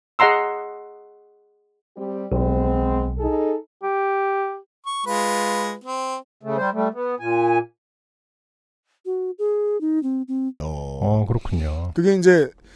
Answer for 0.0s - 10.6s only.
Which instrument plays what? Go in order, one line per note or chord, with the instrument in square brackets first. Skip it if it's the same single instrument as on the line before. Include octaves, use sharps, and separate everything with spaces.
[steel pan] G#4 D#5 F#5 A#5 C6 E6
[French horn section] G3 C4 G4
[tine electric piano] B1 [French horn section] G#3 B3 C4
[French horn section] D#4 G#4 A4
[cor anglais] G4
[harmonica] C#6
G#3 F4 B4
C4
[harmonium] C#3 A3
G3 C5
G3 A3
B3
A#2 G#5
[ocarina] F#4
G#4
D#4
C4
C4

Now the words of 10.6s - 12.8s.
어 그렇군요. 그게 이제